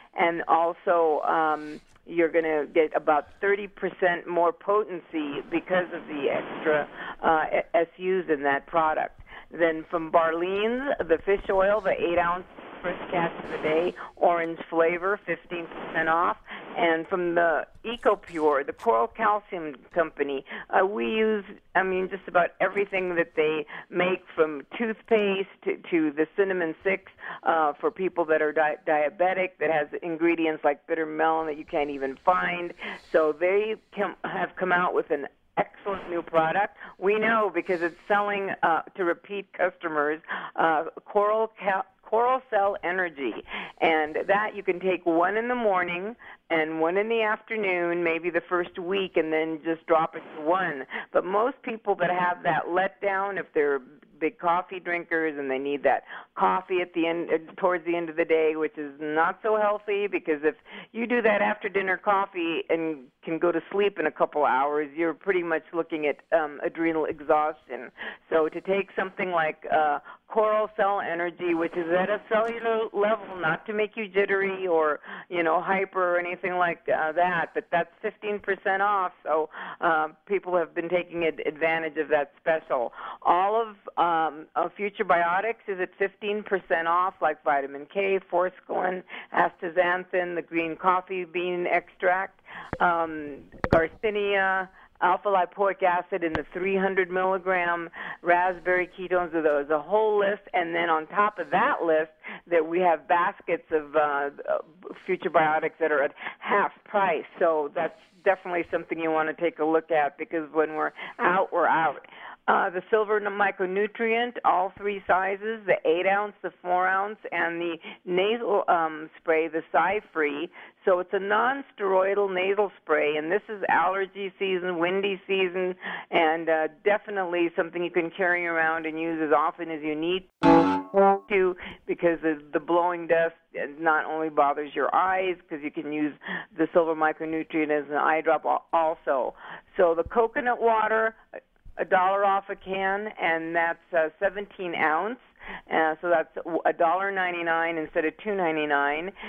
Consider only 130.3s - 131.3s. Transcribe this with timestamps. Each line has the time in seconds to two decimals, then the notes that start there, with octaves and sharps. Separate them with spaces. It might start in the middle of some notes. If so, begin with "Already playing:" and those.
130.43 F#2 E3
130.96 G3